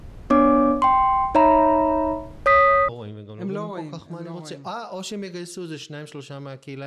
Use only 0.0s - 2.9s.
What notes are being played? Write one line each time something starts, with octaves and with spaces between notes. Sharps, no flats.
B3 D4 C#5 D6
G5 C6
D#4 C#5 E5 A#5 B5
C#5 D#6 B6